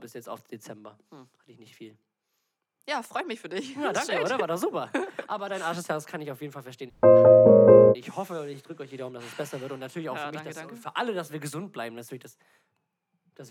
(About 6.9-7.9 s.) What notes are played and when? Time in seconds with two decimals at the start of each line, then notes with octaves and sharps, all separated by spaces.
7.03 A#2 C5 D#5
7.24 A#2 C5 D#5
7.45 G#3 A#4 C#5
7.67 A#2 G#4 C5